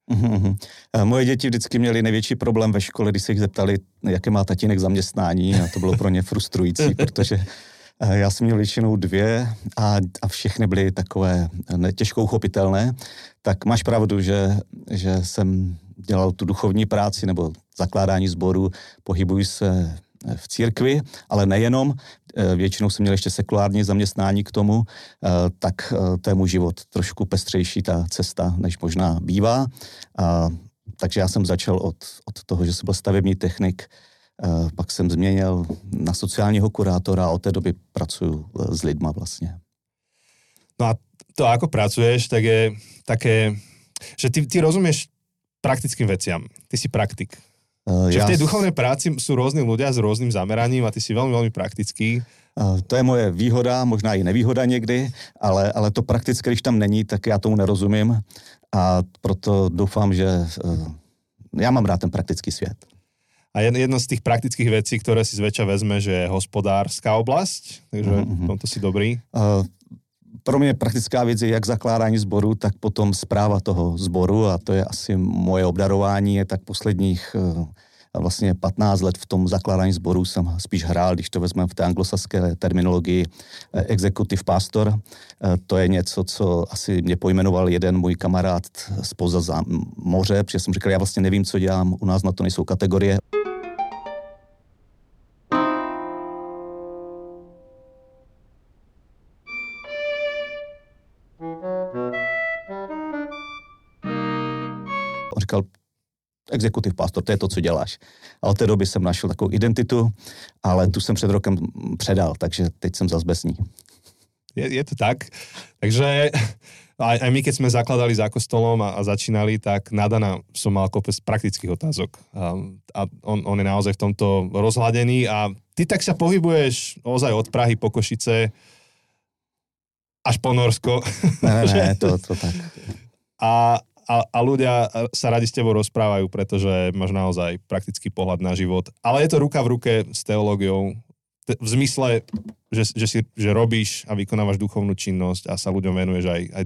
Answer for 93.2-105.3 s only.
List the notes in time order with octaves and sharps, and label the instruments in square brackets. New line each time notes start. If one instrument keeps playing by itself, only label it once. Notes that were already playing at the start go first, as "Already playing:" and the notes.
[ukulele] G#4
F#4
F4
G5
A#5
D5
[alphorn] F3 [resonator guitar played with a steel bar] C4 E4 [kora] D#4
[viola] D6
D5
[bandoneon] E3
F#3
B2
E5
G3
D#4
D4
D6
[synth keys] C3 G3 [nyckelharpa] A#3 D#4
[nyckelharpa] C#5 C#6